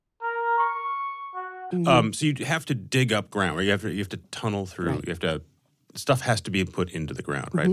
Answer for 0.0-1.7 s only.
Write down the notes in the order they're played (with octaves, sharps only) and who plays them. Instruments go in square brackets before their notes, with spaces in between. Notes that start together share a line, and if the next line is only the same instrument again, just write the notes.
[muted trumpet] A#4
C#6
F#4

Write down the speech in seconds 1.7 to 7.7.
Um, so you have to dig up ground, where you have to you have to tunnel through. You have to stuff has to be put into the ground, right?